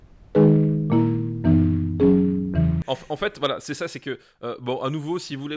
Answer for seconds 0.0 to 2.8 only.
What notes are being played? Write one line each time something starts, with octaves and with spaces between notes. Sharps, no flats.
D#3 G#3 D#4 G#4 B4
A#2 A#3 E4
F#2 E3 B3 D#4
F#3 C#4 G#4
E2 C#3 E3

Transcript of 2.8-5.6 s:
En, en fait, voilà, c'est ça, c'est que euh, bon, à nouveau, si vous voulez